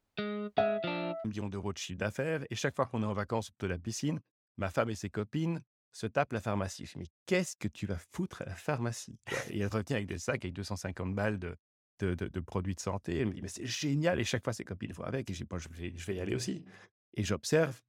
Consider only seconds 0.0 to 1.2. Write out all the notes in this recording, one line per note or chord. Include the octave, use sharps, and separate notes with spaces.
G#3
G#3 E5
F3 D4